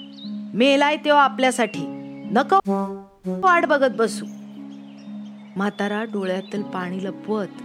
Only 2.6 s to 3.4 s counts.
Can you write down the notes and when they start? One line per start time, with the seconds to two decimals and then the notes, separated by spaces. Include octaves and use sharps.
2.65 G3
3.24 F#3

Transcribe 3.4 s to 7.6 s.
वाट बघत बसू. म्हातारा डोळ्यातील पाणी लपवत